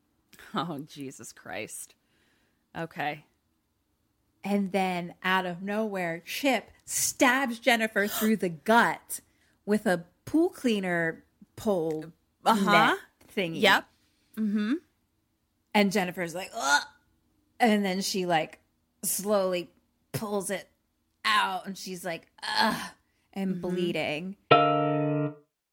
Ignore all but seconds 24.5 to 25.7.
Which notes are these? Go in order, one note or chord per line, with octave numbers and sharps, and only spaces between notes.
D3 A#4 D#5 F5 E6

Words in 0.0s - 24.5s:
Oh, Jesus Christ. Okay. And then out of nowhere, Chip stabs Jennifer through the gut with a pool cleaner pole Uh-huh. thingy. Yep. Mm-hmm. And Jennifer's like, Ugh! and then she like slowly pulls it out, and she's like, ugh, and Mhm. bleeding.